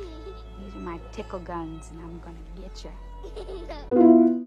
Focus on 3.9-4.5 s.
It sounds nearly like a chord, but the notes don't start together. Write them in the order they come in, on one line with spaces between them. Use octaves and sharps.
B3 F4 E4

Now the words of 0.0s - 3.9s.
These are my tickle guns, and I'm gonna get you.